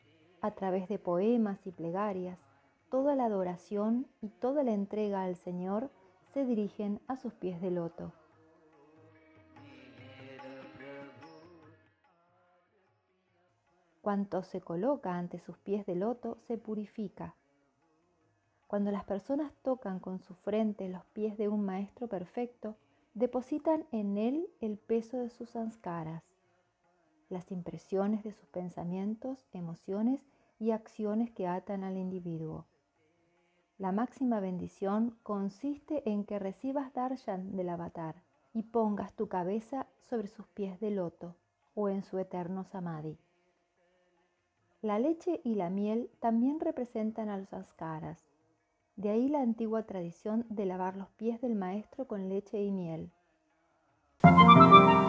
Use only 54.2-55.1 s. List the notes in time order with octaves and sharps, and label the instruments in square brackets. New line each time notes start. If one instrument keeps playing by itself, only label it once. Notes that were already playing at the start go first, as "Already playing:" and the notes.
[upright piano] F2 [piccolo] F5
[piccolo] C6
[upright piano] A#3
[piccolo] D6
[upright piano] C3 [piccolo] E6
[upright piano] G3 [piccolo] D6
[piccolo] A#5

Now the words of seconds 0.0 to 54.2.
A través de poemas y plegarias, toda la adoración y toda la entrega al Señor se dirigen a sus pies de loto. Cuanto se coloca ante sus pies de loto se purifica. Cuando las personas tocan con su frente los pies de un maestro perfecto, depositan en él el peso de sus sanskaras, las impresiones de sus pensamientos, emociones y acciones que atan al individuo. La máxima bendición consiste en que recibas darshan del avatar y pongas tu cabeza sobre sus pies de loto o en su eterno samadhi. La leche y la miel también representan a los sanskaras. De ahí la antigua tradición de lavar los pies del maestro con leche y miel.